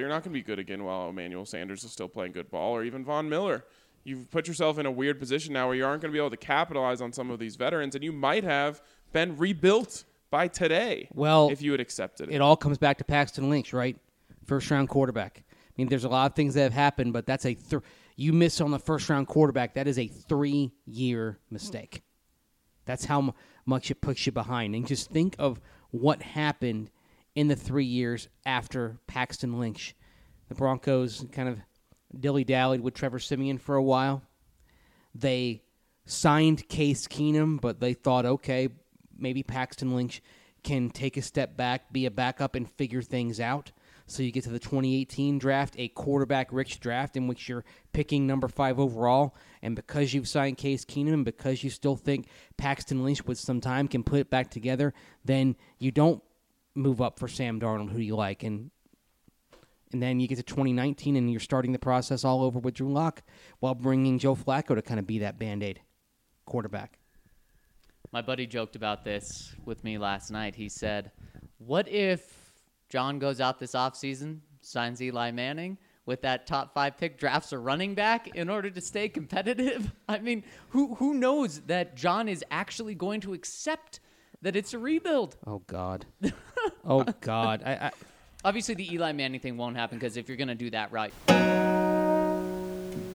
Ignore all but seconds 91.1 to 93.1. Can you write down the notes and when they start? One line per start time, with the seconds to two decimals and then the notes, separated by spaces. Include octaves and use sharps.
91.28 F#3 B3 C#4 D#4